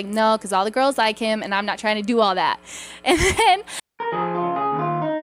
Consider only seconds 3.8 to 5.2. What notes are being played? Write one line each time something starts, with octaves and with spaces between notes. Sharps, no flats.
A#4
F3 G#4
F4
C#3
G#4
D#2
F4
D#4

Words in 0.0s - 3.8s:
no because all the girls like him and i'm not trying to do all that and then a